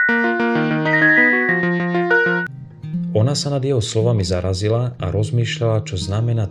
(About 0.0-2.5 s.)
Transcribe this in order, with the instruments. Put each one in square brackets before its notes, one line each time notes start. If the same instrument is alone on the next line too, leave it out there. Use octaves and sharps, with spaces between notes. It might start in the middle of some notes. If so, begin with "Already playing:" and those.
Already playing: [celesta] F#6 A#6 B6
[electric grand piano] A#3
F4
A#3
D#3
D#3
[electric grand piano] D#4 [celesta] B6
[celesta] A#6
[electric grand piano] D#4 [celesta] G#6
[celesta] A#6
[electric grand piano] B3 [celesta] B6
[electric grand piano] F#4
[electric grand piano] F3 [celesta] A#6
[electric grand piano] F3
F3
F4
[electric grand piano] A#4 [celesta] F#6
[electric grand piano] F3